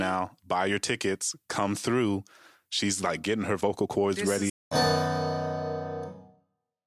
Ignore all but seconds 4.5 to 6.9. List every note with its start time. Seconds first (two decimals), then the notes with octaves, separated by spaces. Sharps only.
4.72 F#2 D#3 B3 A#4 A5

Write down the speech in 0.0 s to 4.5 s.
now. Buy your tickets, come through. She's like getting her vocal cords This ready.